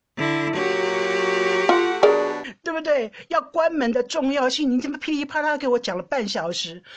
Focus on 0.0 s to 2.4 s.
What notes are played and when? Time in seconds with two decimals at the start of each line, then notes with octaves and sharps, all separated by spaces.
0.18 D3 E4
0.56 A#2 F#3 F#4 G4
1.69 A3 F4 F#5
2.03 B2 F#3 D4 G#4 A#4 D5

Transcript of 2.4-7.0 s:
对不对？要关门的重要性，你这么噼里啪啦给我讲了半小时，